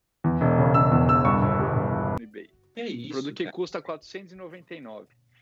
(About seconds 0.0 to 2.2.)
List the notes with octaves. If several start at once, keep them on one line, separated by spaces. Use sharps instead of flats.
E2
E1
C#3
E1 E6
E2
E1 E6
G2 C#6
G1
G3
G1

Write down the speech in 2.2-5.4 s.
no eBay. É isso. Produto que cara. custa 499.